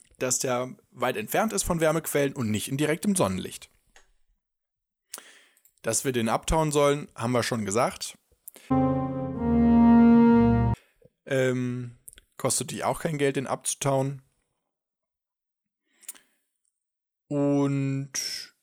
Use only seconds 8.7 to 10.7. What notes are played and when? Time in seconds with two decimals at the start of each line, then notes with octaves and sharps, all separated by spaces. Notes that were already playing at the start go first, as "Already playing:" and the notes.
Already playing: F2 C#3 C4
9.37 D#2 C#3 A#3
10.31 C2 A#2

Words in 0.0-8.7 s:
dass der weit entfernt ist von Wärmequellen und nicht in direktem Sonnenlicht. Dass wir den abtauen sollen, haben wir schon gesagt.